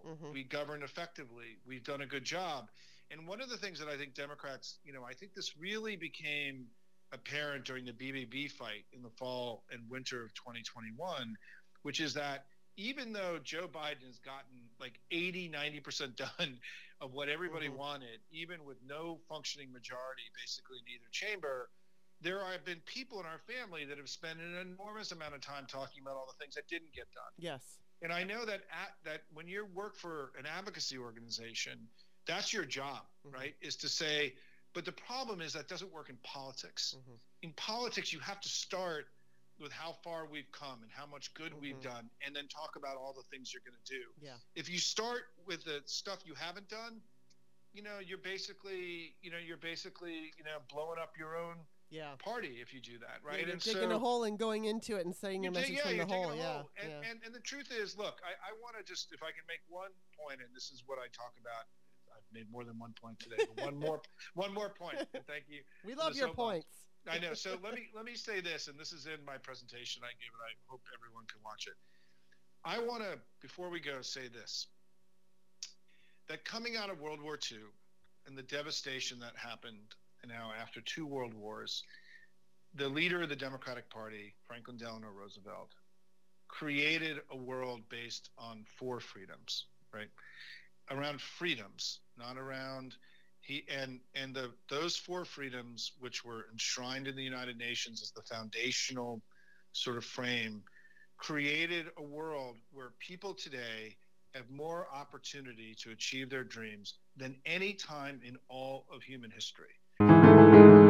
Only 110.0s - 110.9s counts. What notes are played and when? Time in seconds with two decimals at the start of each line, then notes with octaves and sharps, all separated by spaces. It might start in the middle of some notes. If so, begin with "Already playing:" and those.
Already playing: G#2
110.09 E3
110.23 G#2 A3
110.38 E3
110.52 G#2 G#3
110.68 E3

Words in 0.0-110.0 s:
Mhm. We govern effectively. We've done a good job. And one of the things that I think Democrats, you know, I think this really became apparent during the BBB fight in the fall and winter of 2021, which is that even though Joe Biden has gotten like 80, 90% done of what everybody Mhm. wanted, even with no functioning majority basically in either chamber, there have been people in our family that have spent an enormous amount of time talking about all the things that didn't get done. Yes. And I know that at, that when you work for an advocacy organization, that's your job, Mhm. right? Is to say, but the problem is that doesn't work in politics. Mhm. In politics, you have to start with how far we've come and how much good we've Mhm. done, and then talk about all the things you're going to do. Yeah. If you start with the stuff you haven't done, you know, you're basically, you know, you're basically, you know, blowing up your own yeah. party if you do that, right? Yeah, you're and digging so, a hole and going into it and saying your you dig- message yeah, from you're the digging hole. a Yeah. hole. And, yeah. and and the truth is, look, I, I want to just, if I can make one point, and this is what I talk about. I've made more than one point today, but one more, one more point. And thank you. we love your points. I know. So let me let me say this, and this is in my presentation I gave, and I hope everyone can watch it. I want to, before we go, say this: that coming out of World War II and the devastation that happened now after two world wars, the leader of the Democratic Party, Franklin Delano Roosevelt, created a world based on four freedoms, right? Around freedoms, not around he and and the those four freedoms which were enshrined in the United Nations as the foundational sort of frame created a world where people today have more opportunity to achieve their dreams than any time in all of human history.